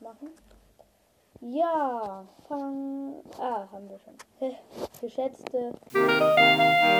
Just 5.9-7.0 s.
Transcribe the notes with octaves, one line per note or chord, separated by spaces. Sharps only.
C3 D#3 A#3 G4
A#4
D#5
C3 D#3 A#3 F5
F5
D#3 G3 A#3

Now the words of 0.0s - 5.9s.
machen. Ja, fangen. Ah, haben wir schon. Geschätzte